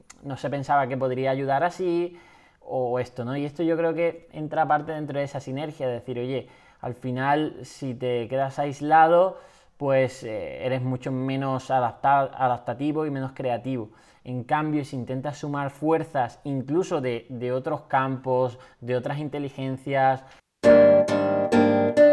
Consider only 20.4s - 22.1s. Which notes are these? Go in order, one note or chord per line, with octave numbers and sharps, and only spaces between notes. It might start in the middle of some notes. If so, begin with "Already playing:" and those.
G#2 D#3 G3 A#3 D4
G#2 D#3 G3 A#3 D4
G#2 D#3 G3 A#3 D4
D#3 D4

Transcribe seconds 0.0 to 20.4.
no se pensaba que podría ayudar así o esto, ¿no? Y esto yo creo que entra parte dentro de esa sinergia, de decir, oye, al final si te quedas aislado, pues eh, eres mucho menos adaptativo y menos creativo. En cambio, si intentas sumar fuerzas incluso de, otros campos, de otras inteligencias,